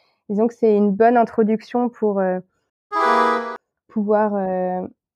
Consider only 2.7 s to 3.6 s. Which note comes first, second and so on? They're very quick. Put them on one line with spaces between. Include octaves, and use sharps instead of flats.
G#4 E4 G4 B4 A#3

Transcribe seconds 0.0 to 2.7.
Disons que c'est une bonne introduction pour euh,